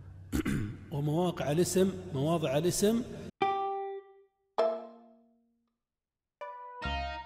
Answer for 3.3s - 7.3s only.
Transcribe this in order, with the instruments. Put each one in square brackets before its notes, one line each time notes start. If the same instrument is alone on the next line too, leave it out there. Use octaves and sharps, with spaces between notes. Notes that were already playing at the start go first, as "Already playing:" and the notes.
[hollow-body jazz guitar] G4
[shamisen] A#3 F4 E5
[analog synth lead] B4 [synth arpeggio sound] D5
[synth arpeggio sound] C#2 F6 E7 [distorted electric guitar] D#4 [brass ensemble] F5 [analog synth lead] A#5